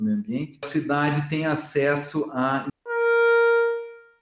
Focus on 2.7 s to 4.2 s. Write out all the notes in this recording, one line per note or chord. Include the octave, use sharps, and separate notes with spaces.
A#4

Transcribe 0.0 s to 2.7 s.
meio ambiente, a cidade tem acesso a